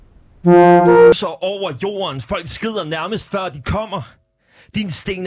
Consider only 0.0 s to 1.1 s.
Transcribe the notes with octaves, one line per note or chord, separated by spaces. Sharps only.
F3
A#4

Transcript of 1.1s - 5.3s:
så over jorden. Folk skrider nærmest før de kommer. Din sten